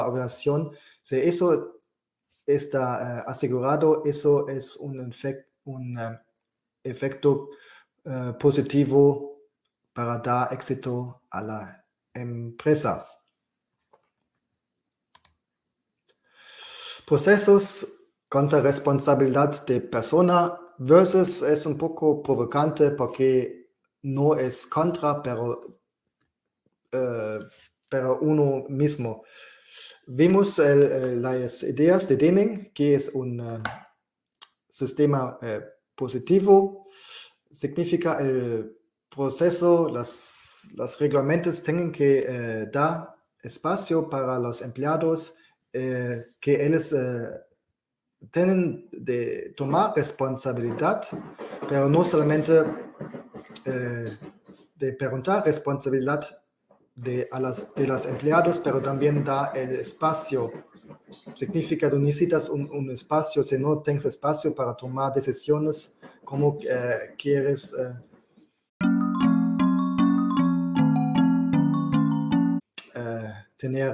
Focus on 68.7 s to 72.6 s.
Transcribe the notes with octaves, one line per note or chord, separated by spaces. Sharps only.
F#3 A#3 C#4 F6
D#6
C6
F3 A3 C4 C#6
F#3 C4 C6
C#6
F#3 A#3 C#4 C#6
D#6
C6
F3 C4 C#6
D#3 A3 C4 A5
F#5
F3 A3 C4 A5
D#3 F#3 A#3 C#4 A#5
C#6
D#3 A3 C#4 C6
A#5
F3 A#3 C#4 A5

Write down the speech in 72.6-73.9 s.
tener